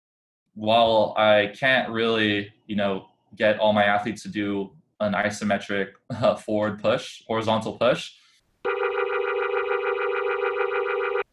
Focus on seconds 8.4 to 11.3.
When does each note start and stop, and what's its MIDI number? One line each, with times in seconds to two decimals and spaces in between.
8.65 11.22 67
8.65 11.22 68
8.65 11.22 70
8.65 11.22 71